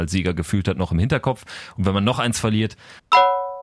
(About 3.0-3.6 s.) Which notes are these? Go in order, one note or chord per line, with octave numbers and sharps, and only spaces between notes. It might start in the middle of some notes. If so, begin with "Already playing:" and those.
C#5 F#5 B5 E6